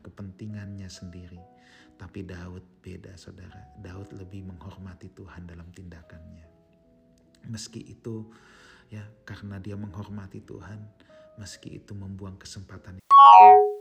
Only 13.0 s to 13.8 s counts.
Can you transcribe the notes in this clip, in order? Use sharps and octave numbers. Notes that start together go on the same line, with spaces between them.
C#6
G#5
A#5
F#5
G#4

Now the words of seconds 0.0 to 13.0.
kepentingannya sendiri. Tapi Daud beda saudara. Daud lebih menghormati Tuhan dalam tindakannya. Meski itu ya karena dia menghormati Tuhan, meski itu membuang kesempatan